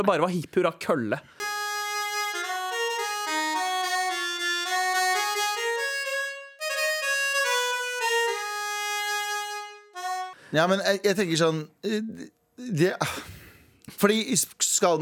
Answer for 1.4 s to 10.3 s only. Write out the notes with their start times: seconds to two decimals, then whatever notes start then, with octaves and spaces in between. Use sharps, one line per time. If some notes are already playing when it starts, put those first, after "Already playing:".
Already playing: G#4
2.34 F4
2.43 F#4
2.71 A#4
2.89 A#4
2.99 G#4
3.27 D#4
3.55 F#4
3.83 F#4
4.10 F4
4.39 F4
4.65 F#4
4.94 F#4
5.15 G#4
5.35 G#4
5.56 A#4
5.77 C#5
6.05 C#5
6.61 D#5
6.69 C#5
6.76 D#5
7.02 C#5
7.34 C#5
7.45 B4
7.72 B4
8.00 A#4
8.27 G#4
9.96 F#4